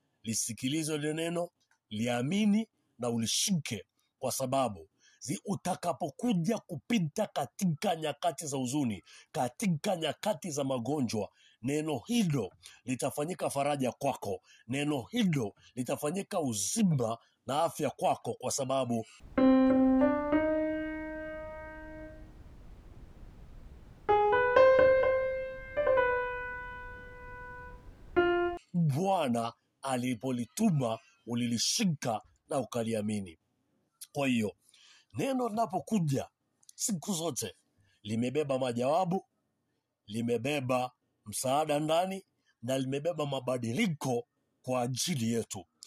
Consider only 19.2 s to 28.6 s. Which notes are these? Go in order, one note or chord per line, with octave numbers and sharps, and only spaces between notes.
C4
C4
D4
D#4
G#4
B4
C5
C5
C5
D5
C5
B4
F4